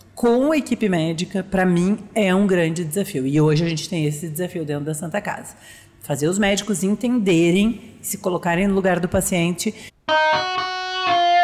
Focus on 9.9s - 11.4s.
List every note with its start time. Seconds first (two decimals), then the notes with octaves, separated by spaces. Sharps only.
10.09 D#4
10.33 F#4
10.58 F#4
11.07 F4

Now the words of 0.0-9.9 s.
com a equipe médica, para mim, é um grande desafio. E hoje a gente tem esse desafio dentro da Santa Casa. Fazer os médicos entenderem, se colocarem no lugar do paciente,